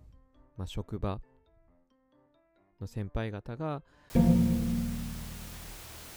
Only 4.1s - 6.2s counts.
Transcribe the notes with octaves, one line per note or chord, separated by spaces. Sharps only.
D#1 E3 F3 A#3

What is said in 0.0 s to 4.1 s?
まあ、職場の先輩方が